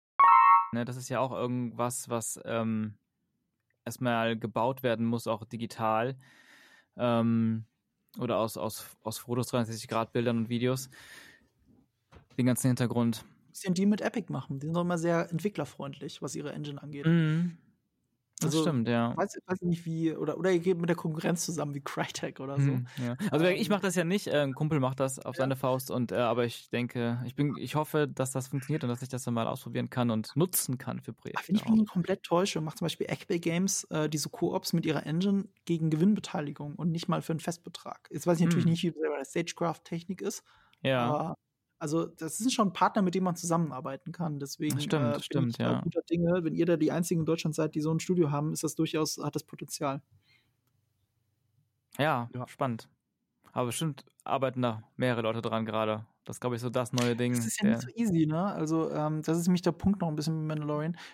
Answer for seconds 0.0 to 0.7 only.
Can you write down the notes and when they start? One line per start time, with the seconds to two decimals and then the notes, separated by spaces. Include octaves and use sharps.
0.20 C#6
0.24 A#5
0.28 E6
0.32 C6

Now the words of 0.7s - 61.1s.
Ne? Das ist ja auch irgendwas, was ähm, erstmal gebaut werden muss, auch digital. Ähm, oder aus, aus, aus Fotos 360 Grad Bildern und Videos. Den ganzen Hintergrund. Bisschen die mit Epic machen. Die sind doch immer sehr entwicklerfreundlich, was ihre Engine angeht. Mhm. Das Also, stimmt, ja. Weiß, weiß nicht wie, oder, oder ihr geht mit der Konkurrenz zusammen wie Crytek oder so. Hm, ja. Also ich mache das ja nicht, äh, ein Kumpel macht das auf seine Faust und äh, aber ich denke, ich bin, ich hoffe, dass das funktioniert und dass ich das dann mal ausprobieren kann und nutzen kann für Projekte. Wenn ich mich nicht komplett täusche, macht zum Beispiel Eckbay Games äh, diese Koops mit ihrer Engine gegen Gewinnbeteiligung und nicht mal für einen Festbetrag. Jetzt weiß ich natürlich Hm. nicht, wie selber Stagecraft-Technik ist. Ja. Aber also das sind schon Partner, mit denen man zusammenarbeiten kann. Deswegen Das stimmt, äh, stimmt, ja. guter Dinge. Wenn ihr da die einzigen in Deutschland seid, die so ein Studio haben, ist das durchaus, hat das Potenzial. Ja, spannend. Aber bestimmt arbeiten da mehrere Leute dran gerade. Das ist, glaube ich, so das neue Ding. Das ist ja nicht so easy, ne? Also, ähm, das ist nämlich der Punkt noch ein bisschen mit Mandalorian.